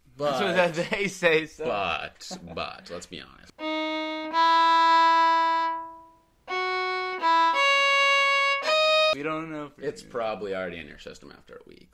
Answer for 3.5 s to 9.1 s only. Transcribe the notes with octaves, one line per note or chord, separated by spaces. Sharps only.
D#4
E4
F#4
E4
C#5
D#5